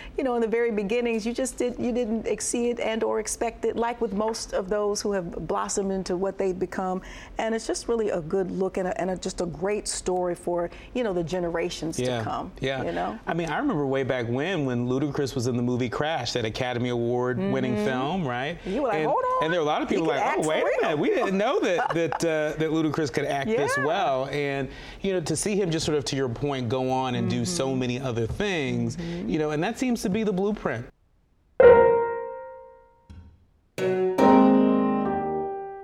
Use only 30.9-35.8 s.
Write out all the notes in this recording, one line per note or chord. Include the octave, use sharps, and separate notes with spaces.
A#4 C5
F#3
D#2 G#3 C4 A#4 D5 A#5
G4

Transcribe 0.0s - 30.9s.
you know, in the very beginnings, you just did you didn't see it and or expect it, like with most of those who have blossomed into what they've become. And it's just really a good look and, a, and a, just a great story for you know the generations yeah. to come. Yeah, you know. I mean, I remember way back when when Ludacris was in the movie Crash, that Academy Award winning mm-hmm. film, right? You were like, and, hold on. And there were a lot of people like, oh wait a minute, we didn't know know that that uh, that Ludacris could act yeah. this well, and you know to see him just sort of to your point go on and mm-hmm. do so mm-hmm. many other things, mm-hmm. you know, and that seems to be the blueprint.